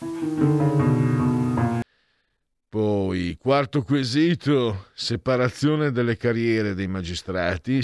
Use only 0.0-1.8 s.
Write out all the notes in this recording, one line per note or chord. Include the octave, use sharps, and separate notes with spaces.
E3
D#3
D#3
D3
C#3
B2
B2
A#2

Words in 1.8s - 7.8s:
Poi, quarto quesito, separazione delle carriere dei magistrati,